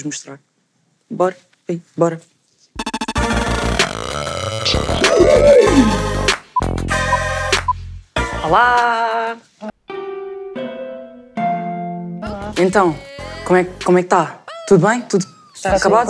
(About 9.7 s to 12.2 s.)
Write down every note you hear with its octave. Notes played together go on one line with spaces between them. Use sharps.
F#4 G4
B3 C5 E5
F3 A3 F5